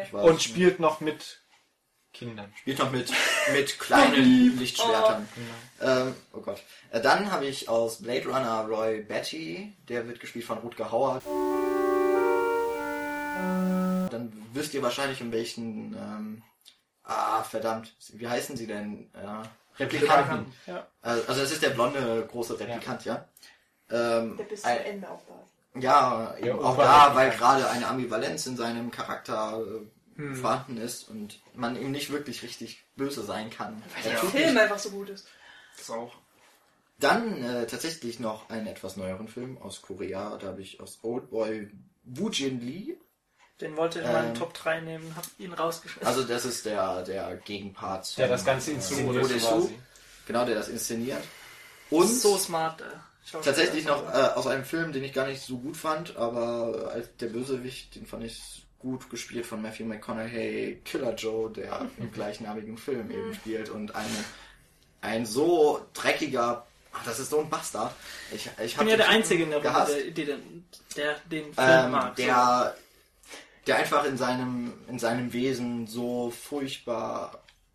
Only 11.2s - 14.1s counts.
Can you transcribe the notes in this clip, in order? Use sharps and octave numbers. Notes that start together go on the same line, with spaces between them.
D4 F#4
G4
A#4
D4
F#3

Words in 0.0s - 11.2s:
Ich weiß und nicht. spielt noch mit Kindern. Spielt noch mit, mit kleinen Lichtschwertern. Oh. Ähm, oh Gott. Äh, Dann habe ich aus Blade Runner Roy Betty, der wird gespielt von Rutger Hauer.